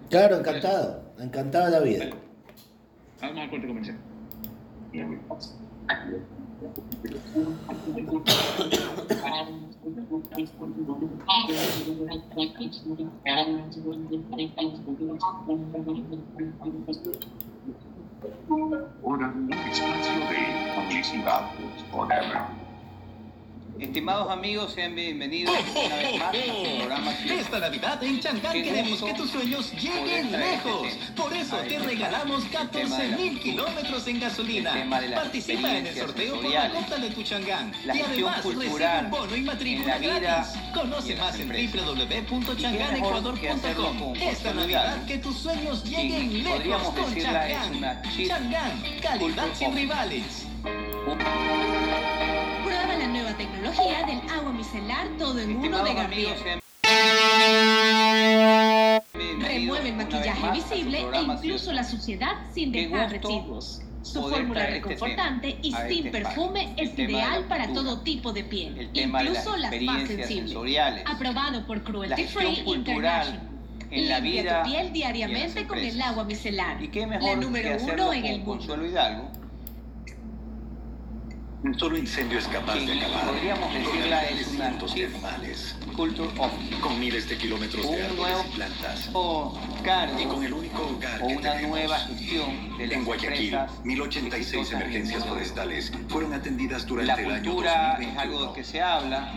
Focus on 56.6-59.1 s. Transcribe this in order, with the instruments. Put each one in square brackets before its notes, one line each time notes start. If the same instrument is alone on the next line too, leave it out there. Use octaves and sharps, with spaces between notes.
[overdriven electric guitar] A3 A4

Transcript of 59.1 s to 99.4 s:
Remueve el maquillaje visible e incluso la suciedad sin dejar residuos. Su fórmula este reconfortante y sin este perfume es ideal para todo tipo de piel, incluso las, más sensibles. Aprobado por Cruelty Free International. En la vida tu piel diariamente con el agua micelar. ¿Y qué mejor la número uno en el mundo. Un solo incendio es capaz de acabar. Podríamos decirla es una termales. Culture of. Con miles de kilómetros de árboles y plantas. O y con el único hogar o una nueva gestión de las En Guayaquil, 1086 emergencias forestales fueron atendidas durante el año 2021. es algo que se habla.